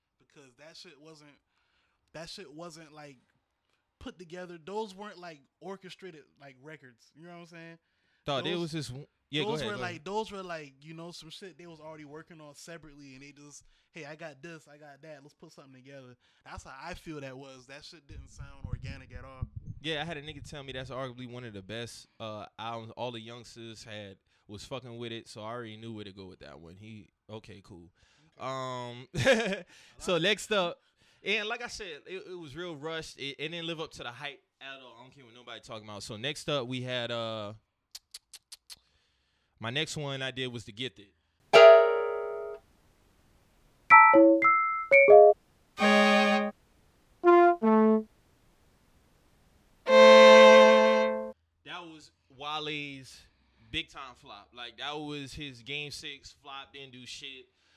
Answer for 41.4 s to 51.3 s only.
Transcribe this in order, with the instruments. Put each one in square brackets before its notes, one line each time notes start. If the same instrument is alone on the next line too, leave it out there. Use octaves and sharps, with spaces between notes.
[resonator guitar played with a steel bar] G#4 A#4 C#5 D5 E5 G5
[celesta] A5 A#5 E6 B6 D7
E4 C#5
E6 C7
C#5 C#7 D7
G#4 D#5 F5
[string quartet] G#3 C#5 D#5 G5
[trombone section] F4
A3
[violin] A3 C5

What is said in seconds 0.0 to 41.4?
because that shit wasn't. That shit wasn't like put together. Those weren't like orchestrated like records. You know what I'm saying? Thought it was just yeah. Go those ahead, were like ahead. those were like you know some shit they was already working on separately, and they just hey I got this, I got that. Let's put something together. That's how I feel that was. That shit didn't sound organic at all. Yeah, I had a nigga tell me that's arguably one of the best uh albums. All the youngsters had was fucking with it, so I already knew where to go with that one. He okay, cool. Um, so next up, and like I said, it, it was real rushed. It, it didn't live up to the hype at all. I don't care what nobody talking about. So next up, we had uh, my next one I did was the Gifted.